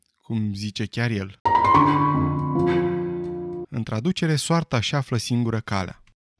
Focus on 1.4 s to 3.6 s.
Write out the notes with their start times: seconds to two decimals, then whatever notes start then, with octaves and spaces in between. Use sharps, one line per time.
1.45 A#5
1.55 B5
1.64 C6
1.74 D3 B5 C#6
2.14 F2
2.55 F3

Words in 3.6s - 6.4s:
În traducere, soarta și află singură calea.